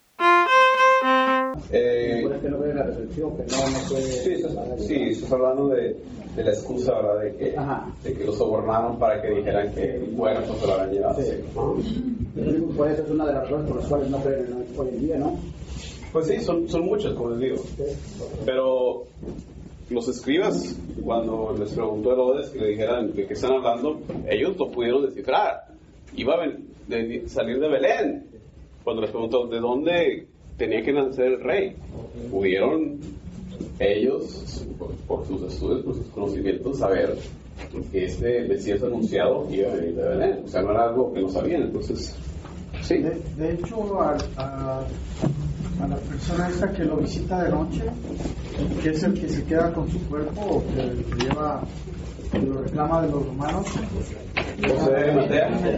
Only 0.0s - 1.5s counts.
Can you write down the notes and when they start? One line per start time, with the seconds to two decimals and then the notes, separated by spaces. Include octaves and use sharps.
0.20 F4
0.49 C5
0.76 C5
1.04 C4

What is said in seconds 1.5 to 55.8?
Eh, que no ven la resurrección, que no, no puede... Sí, estás, sí, estás hablando de, de la excusa, ¿verdad? De que, Ajá. de que los sobornaron para que dijeran que muertos se lo habían llevado. Sí. Por eso es una de las razones por las cuales no creen en- hoy en día, ¿no? Pues sí, son, son muchos, como les digo. Pero los escribas, cuando les preguntó Herodes que le dijeran de qué están hablando, ellos lo pudieron descifrar. Iba a salir de Belén. Cuando les preguntó de dónde tenía que nacer el rey, pudieron ellos, por, por sus estudios, por sus conocimientos, saber que este Mesías anunciado iba a venir de Belén. O sea, no era algo que no sabían. Entonces, sí. De, de hecho, a, a, a la persona esta que lo visita de noche, que es el que se queda con su cuerpo o que lleva, que lo reclama de los romanos. José Mateo.